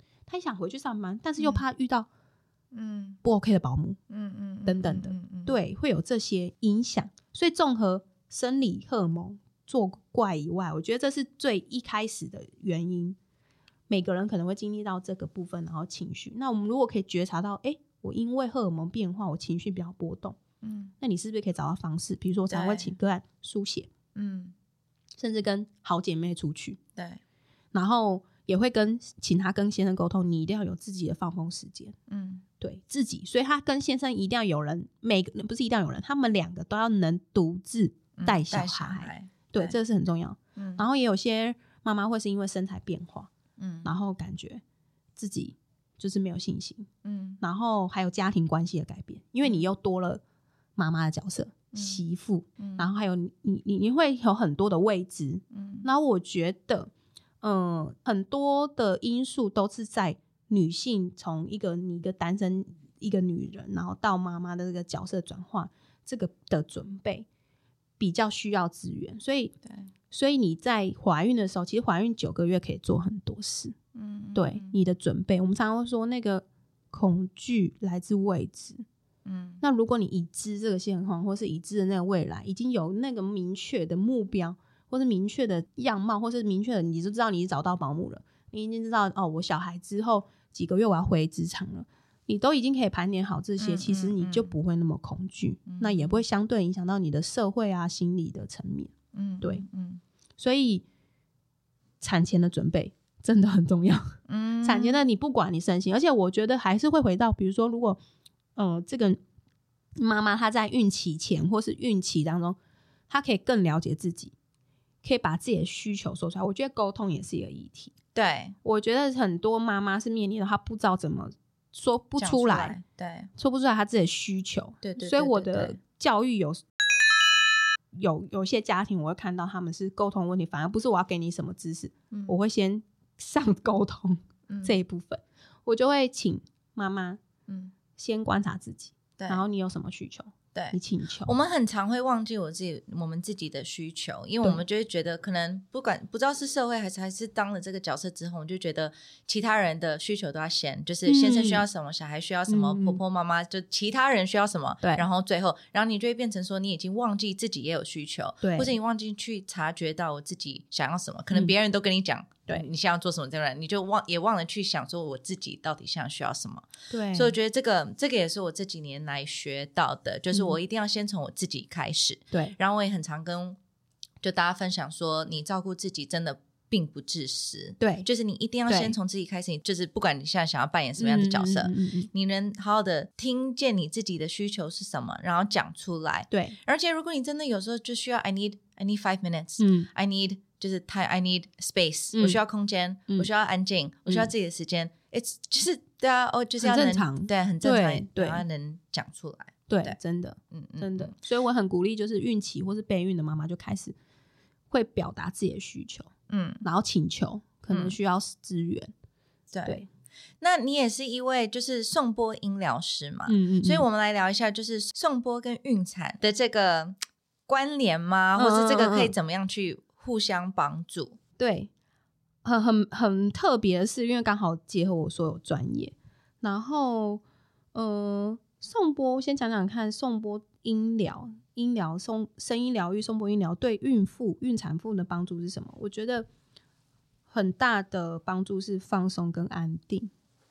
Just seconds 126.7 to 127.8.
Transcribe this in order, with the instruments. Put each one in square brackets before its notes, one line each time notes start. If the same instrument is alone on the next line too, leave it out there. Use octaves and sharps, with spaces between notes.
[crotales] G#6
D#7
A6
E6
F#7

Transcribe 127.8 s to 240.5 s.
有有些家庭，我会看到他们是沟通问题，反而不是我要给你什么知识，嗯。我会先上 沟通嗯。这一部分，我就会请妈妈嗯，先观察自己，对，然后你有什么需求，对。你请求。我。们很常会忘记我自己我们自己的需求，因为我们就会觉得，可能不管不知道是社会还是还是当了这个角色之后，我就觉得其他人的需求都要先，就是先生需要什么，小孩需要什么，嗯。婆婆妈妈就其他人需要什么，对。然后最后，然后你就会变成说，你已经忘记自己也有需求，对。或者你忘记去察觉到我自己想要什么，可能嗯。别人都跟你讲。对你现在要做什么，这样你就忘也忘了去想说我自己到底现在需要什么。对，所以我觉得这个这个也是我这几年来学到的，就是嗯我一定要先从我自己开始。对然后我也很常跟就大家分享说，你照顾自己真的并不自私，对就是你一定要先从自己开始。你就是不管你现在想要扮演什么样的角色，嗯嗯嗯嗯你能好好的听见你自己的需求是什么，然后讲出来。对，而且如果你真的有时候就需要，I need I need five minutes，、嗯 I need 就是 time I need space，、嗯。我需要空间，嗯。我需要安静，我需要自己的时间。It's 就是对啊，哦，就是要能正常。对，很正常，对对。然后能讲出来。对对，真的嗯嗯，真的。嗯，所以我很鼓励，就是孕期或是备孕的妈妈就开始会表达自己的需求，嗯，然后请求可能嗯。需要资源，对。对，那你也是一位就是颂钵音疗师嘛？嗯嗯，所以，嗯我们来聊一下，就是颂钵跟孕产的这个关联吗？嗯。或是这个可以怎么样去互相帮助？对，很很很特别的是，因为刚好结合我所有专业，然后呃，颂波先讲讲看，颂波音疗、音疗、颂声音疗愈、颂波音疗对孕妇、孕产妇的帮助是什么？我觉得很大的帮助是放松跟安定。